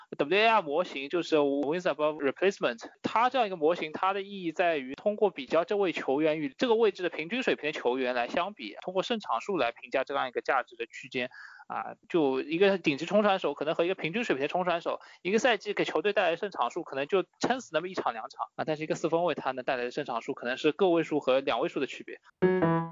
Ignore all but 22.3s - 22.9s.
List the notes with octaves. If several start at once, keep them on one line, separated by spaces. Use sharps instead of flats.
F#3
E3